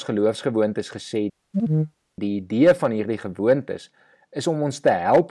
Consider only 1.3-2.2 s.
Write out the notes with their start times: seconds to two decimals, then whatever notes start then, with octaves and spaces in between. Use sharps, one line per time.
1.54 G3
1.61 A#3
1.68 D#3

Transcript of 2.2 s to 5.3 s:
die idee van hierdie gewoontes is om ons te help